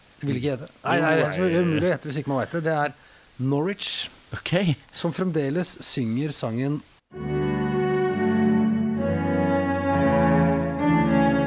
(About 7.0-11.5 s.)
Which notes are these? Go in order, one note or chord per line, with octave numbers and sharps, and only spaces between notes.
D2 D3 G3 B3 F#4
G2 D3 F#3 A3
F#2 E3 B3 C#4
E2 C#3 E3 A3
D2 C#3 E3 D4
C#4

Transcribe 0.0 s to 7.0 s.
Vil ikke gjette. Nei, nei, det er umulig å gjette hvis ikke man veit det. Det er Norwich, okay. som fremdeles synger sangen